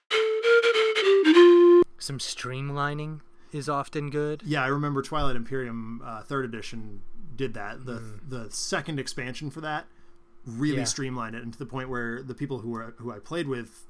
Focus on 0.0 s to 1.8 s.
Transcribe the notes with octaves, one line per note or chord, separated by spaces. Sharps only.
A4
A#4
A#4
A4
A4
G4
D#4
F4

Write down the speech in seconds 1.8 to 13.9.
some streamlining is often good. Yeah, I remember Twilight Imperium uh, third edition did that. The the second expansion for that really. Yeah. streamlined it, and to the point where the people who were who I played with